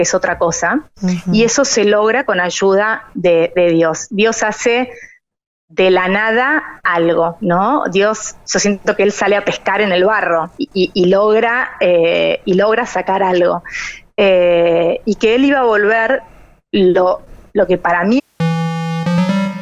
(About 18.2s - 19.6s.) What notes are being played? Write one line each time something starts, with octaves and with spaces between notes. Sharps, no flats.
E3
F3
F#3
G3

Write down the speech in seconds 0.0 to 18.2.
que es otra cosa. Y eso se logra con ayuda de, de Dios. Dios hace de la nada algo, ¿no? Dios, yo siento que Él sale a pescar en el barro y, y, logra, eh, y logra sacar algo. Eh, y que él iba a volver lo, lo que para mí